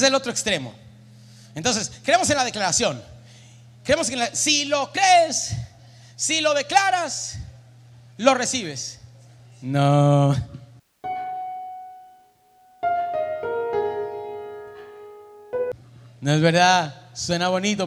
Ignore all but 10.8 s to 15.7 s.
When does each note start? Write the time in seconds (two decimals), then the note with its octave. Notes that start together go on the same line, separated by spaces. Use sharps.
11.04 F#5
12.83 F5
13.14 D#5
13.43 A#4
13.73 G#4
15.53 B4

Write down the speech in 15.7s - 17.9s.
no es verdad. Suena bonito,